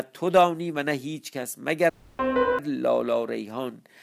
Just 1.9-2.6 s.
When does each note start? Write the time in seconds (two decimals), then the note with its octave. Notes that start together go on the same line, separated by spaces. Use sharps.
2.19 C4
2.36 B4